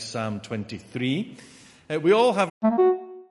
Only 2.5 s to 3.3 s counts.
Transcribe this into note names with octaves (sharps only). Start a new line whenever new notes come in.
A3
A#3
F#4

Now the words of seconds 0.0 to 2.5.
Psalm 23. Uh, we all have